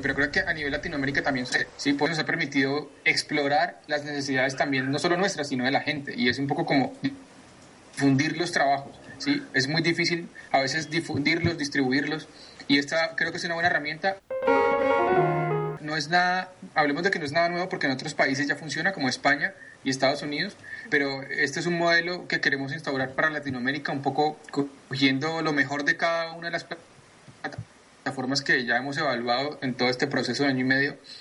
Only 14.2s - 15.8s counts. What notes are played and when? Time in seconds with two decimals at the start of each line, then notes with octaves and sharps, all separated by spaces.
14.30 C5
14.42 C5
14.47 C#4 A#4
14.55 G#4
14.64 A#4
14.73 C#5
14.81 C#4 C5
14.90 A#4
14.99 F4
15.07 F#4
15.16 D#3 F4
15.50 G#4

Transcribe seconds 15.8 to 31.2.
No es nada, hablemos de que no es nada nuevo porque en otros países ya funciona, como España y Estados Unidos, pero este es un modelo que queremos instaurar para Latinoamérica, un poco cogiendo lo mejor de cada una de las plataformas que ya hemos evaluado en todo este proceso de año y medio